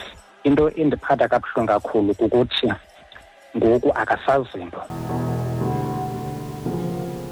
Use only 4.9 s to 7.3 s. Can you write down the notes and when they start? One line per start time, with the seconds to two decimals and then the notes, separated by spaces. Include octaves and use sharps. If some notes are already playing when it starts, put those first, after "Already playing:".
Already playing: E1 E2 E3
5.07 E1 E2 E3
5.60 D2 D3 G3
6.13 D2 D3 G3
6.65 D2 C#3 F3 A#3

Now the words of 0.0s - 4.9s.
Into endiphatha kabuhlungu kakhulu kukuthi ngoku akasazinto